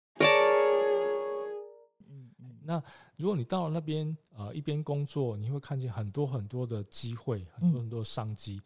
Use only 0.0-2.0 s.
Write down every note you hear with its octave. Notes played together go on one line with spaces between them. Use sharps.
G#4 A#4 C#5 D5 A5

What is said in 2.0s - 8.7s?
嗯。那如果你到了那边，呃，一边工作，你会看见很多很多的机会，很多很多的商机。